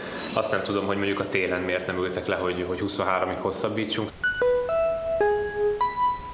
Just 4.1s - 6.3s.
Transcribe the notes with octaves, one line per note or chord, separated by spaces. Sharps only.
F#6
B4
E5
G#4
B5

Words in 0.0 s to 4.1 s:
azt nem tudom, hogy mondjuk a télen miért nem ültek le, hogy, hogy 23-ig hosszabbítsunk,